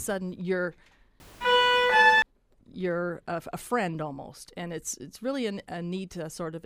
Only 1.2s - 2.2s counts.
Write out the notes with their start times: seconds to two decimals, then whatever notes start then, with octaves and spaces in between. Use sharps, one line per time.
1.43 B4
1.92 A5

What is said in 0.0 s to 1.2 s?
sudden you're